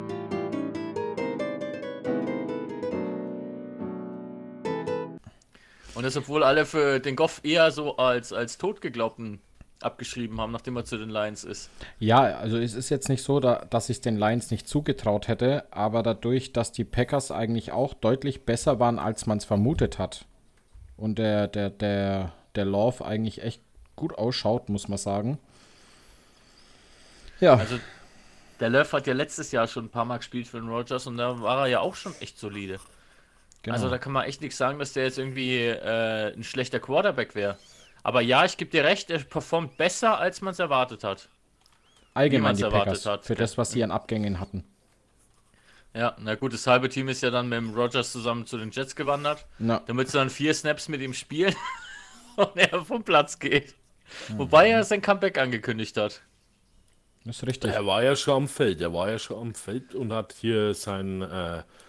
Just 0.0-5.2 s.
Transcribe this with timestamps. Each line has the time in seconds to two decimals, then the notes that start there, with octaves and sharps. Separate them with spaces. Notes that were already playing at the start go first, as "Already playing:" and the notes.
Already playing: A2 E3 G3
0.09 F4 G4
0.31 A2 E3 G3 F4 G4
0.52 C#4 D#4
0.75 D4 E4
0.96 G#4 A#4
1.17 C3 D#3 G#3 B3 E4 A#4 C5
1.39 C5 D5
1.61 C5 D5
1.73 C5
1.82 B4 C#5
2.04 C3 D#3 G#3 B3 E4 B4 C#5
2.22 B4
2.27 A#4 C5
2.48 A4 B4
2.69 G#4 A#4
2.83 B4
2.91 B2 F#3 A3 D4 A#4 C5
3.79 B2 F#3 A3 D4
4.65 C3 E3 G#3 A4 B4
4.87 A4 B4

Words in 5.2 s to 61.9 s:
Und das, obwohl alle für den Goff eher so als, als Totgeglaubten abgeschrieben haben, nachdem er zu den Lions ist. Ja, also es ist jetzt nicht so, da, dass ich den Lions nicht zugetraut hätte, aber dadurch, dass die Packers eigentlich auch deutlich besser waren, als man es vermutet hat. Und der, der, der, der Love eigentlich echt gut ausschaut, muss man sagen. Ja, Also, der Löw hat ja letztes Jahr schon ein paar Mal gespielt für den Rogers und da war er ja auch schon echt solide. Genau. Also da kann man echt nichts sagen, dass der jetzt irgendwie äh, ein schlechter Quarterback wäre. Aber ja, ich gebe dir recht, er performt besser, als man es erwartet hat. allgemein die erwartet Packers, hat. für das, was sie an Abgängen hatten. Ja, na gut, das halbe Team ist ja dann mit dem Rogers zusammen zu den Jets gewandert, Na, damit sie dann vier Snaps mit ihm spielen und er vom Platz geht. Wobei er sein Comeback angekündigt hat. ist richtig. Er war ja schon am Feld. Er war ja schon am Feld und hat hier sein äh,